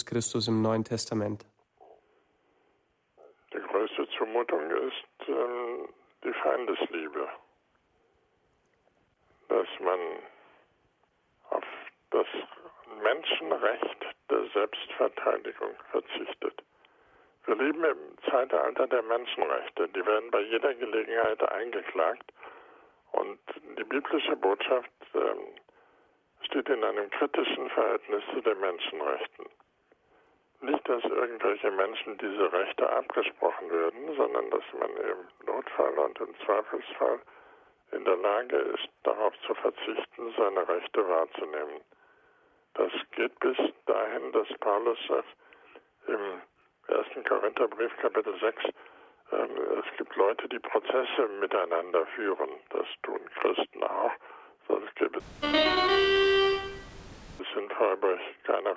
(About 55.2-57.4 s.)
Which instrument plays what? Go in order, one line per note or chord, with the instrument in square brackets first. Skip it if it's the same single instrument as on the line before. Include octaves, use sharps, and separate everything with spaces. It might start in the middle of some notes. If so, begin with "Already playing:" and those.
[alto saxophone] D4
D#4
F#4
F#4
G4